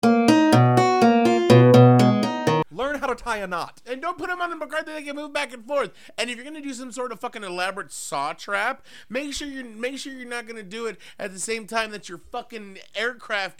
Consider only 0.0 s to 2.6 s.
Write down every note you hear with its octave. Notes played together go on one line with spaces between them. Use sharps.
A#3
D#4
B2
F#4
A#3
F4
B2
B2
G#3
D#4
D#3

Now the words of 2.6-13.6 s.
Learn how to tie a knot. And don't put them on a cart that they can move back and forth. And if you're gonna do some sort of fucking elaborate saw trap, make sure you're make sure you're not gonna do it at the same time that your fucking aircraft